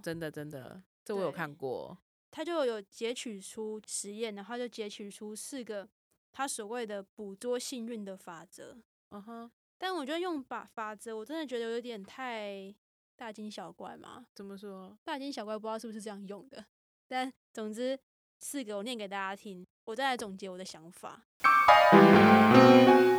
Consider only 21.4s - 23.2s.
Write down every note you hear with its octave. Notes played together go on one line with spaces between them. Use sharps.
C#6 D6 E6 G6 C#7
D5 D#5 F5 G#5 B5 D#6
E3 G3 G#3 F4 G4
G#2 A3 G5
B2 B3 C4
F#4 G#5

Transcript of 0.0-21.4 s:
真的真的，这我有看过。他就有截取出实验，然后就截取出四个他所谓的捕捉幸运的法则。嗯哼，但我觉得用法法则，我真的觉得有点太大惊小怪嘛。怎么说？大惊小怪，不知道是不是这样用的。但总之，四个我念给大家听，我再来总结我的想法。